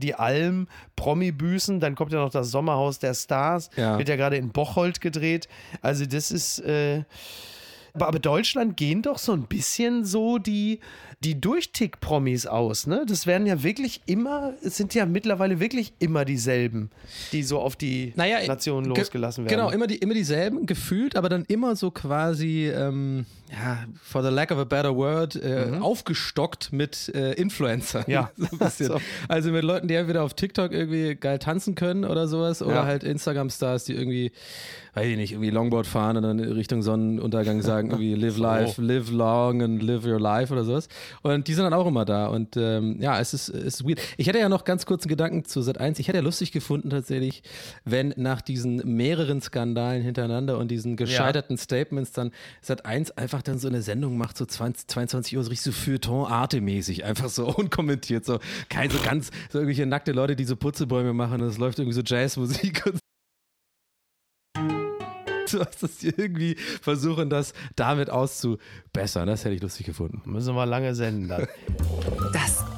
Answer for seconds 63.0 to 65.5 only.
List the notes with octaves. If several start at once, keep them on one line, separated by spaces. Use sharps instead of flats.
D#3
G#4
F#4
G4 A4 C#5